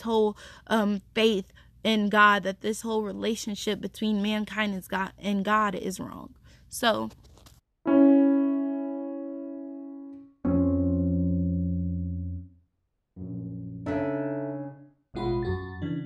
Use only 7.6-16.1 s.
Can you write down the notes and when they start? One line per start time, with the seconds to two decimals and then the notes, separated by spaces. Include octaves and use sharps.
7.85 C#4 E4
10.45 F2 F3 C4 C#4
13.16 A#1 F#2
13.86 C#3 D4 D#4 A4 E5
15.14 A1 B2 G#3 F4 F#5 B5
15.43 F#2 F#4 A6
15.82 C#3 E3 D4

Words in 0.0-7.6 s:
whole um, faith in god that this whole relationship between mankind god and god is wrong? So